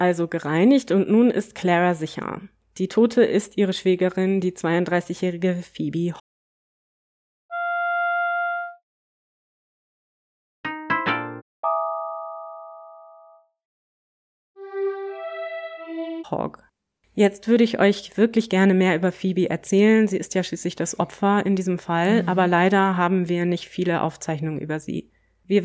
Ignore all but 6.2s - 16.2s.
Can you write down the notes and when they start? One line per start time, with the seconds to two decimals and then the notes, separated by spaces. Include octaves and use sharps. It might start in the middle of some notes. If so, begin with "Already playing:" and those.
7.52 F5
10.65 D#4
10.90 E4 C5
11.06 A#2 D4 A4 D5 F5 G5
11.63 E5 G#5 A#5 D6 D#6
14.54 G4
15.05 E5
15.76 E4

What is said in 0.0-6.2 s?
also gereinigt und nun ist Clara sicher. Die Tote ist ihre Schwägerin, die 32-jährige Phoebe